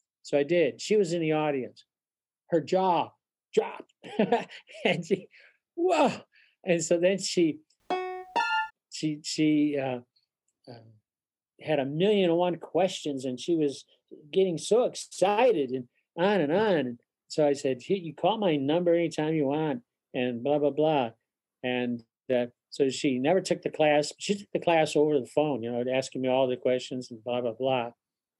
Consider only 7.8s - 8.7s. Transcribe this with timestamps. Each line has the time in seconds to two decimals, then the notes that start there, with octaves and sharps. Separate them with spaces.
7.90 F#4
8.36 A5 A#5 F6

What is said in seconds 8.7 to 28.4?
she, she uh, uh, had a million and one questions, and she was getting so excited and on and on. So I said, "You call my number anytime you want," and blah blah blah. And uh, so she never took the class. She took the class over the phone, you know, asking me all the questions and blah blah blah.